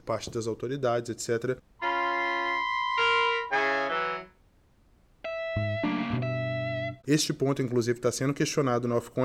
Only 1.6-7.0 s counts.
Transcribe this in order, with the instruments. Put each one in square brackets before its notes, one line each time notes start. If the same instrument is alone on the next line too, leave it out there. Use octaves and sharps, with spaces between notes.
[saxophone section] C#4 F4 [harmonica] B5 C6
[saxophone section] A#4
[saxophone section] C#3 [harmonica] E4 G#4 G#5
[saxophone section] E3 [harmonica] F#3
[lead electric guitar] E5
[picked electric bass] G#2
[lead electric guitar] C#3 A#3 [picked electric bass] F#3 A3 D4
[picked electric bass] G2 B2
[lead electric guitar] E5